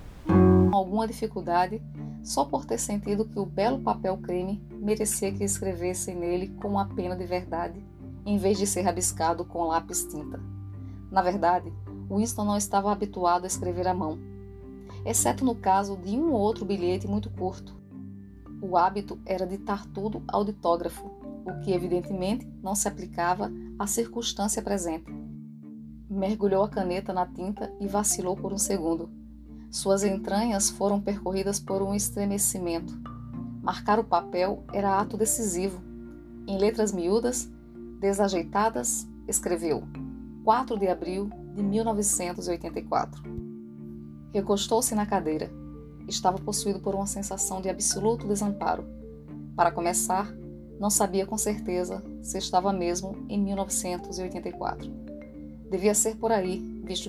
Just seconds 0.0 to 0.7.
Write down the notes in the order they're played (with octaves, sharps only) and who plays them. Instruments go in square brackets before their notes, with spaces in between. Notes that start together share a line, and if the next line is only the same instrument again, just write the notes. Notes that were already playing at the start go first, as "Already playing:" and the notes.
[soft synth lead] D#4
[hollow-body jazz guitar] F#2 [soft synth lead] E4